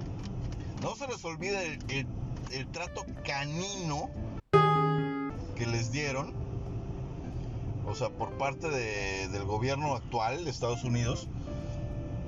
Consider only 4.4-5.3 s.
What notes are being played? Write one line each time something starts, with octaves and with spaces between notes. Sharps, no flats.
D#3 G#4
C#4
C#4